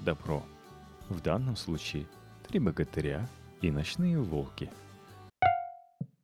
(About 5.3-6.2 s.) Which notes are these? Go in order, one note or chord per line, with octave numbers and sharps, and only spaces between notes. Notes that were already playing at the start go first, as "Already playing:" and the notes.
F5 F#5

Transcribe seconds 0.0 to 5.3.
добро. В данном случае «Три богатыря» и «Ночные волки».